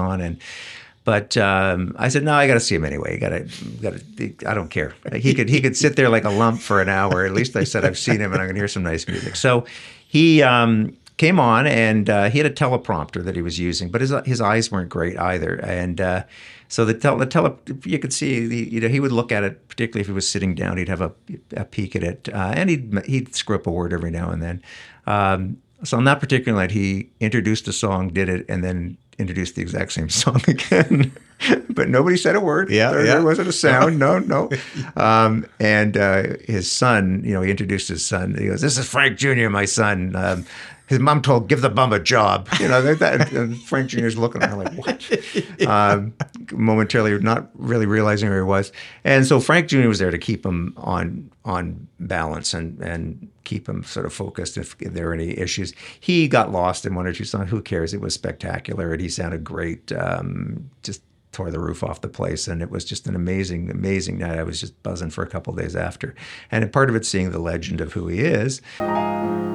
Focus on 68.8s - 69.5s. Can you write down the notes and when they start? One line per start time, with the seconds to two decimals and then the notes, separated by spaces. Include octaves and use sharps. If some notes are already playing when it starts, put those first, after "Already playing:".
Already playing: G#2 F3 D#5 G5
68.88 A#5
68.95 F5 G#5
69.21 G#2 F3